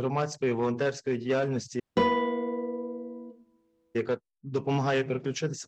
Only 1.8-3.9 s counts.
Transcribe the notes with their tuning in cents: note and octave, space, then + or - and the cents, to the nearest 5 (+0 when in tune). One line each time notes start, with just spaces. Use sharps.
A#3 +35 E4 +0 B4 +0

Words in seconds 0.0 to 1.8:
громадської волонтерської діяльності,